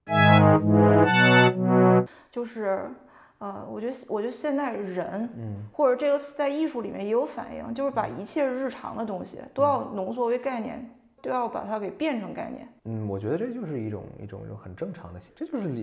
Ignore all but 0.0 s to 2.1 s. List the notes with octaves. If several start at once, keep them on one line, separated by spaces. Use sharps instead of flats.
G#2 D#3 G#3 E5 G#5
G#2 E3 G#3
B2 F#3 F#5 A5
B2 F#3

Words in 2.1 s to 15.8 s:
就是，呃，我觉得，我觉得现代人，嗯，或者这个在艺术里面也有反应，就是把一切日常的东西都要浓缩为概念。都要把它给变成概念。嗯，我觉得这就是一种一种一种很正常的，这就是理。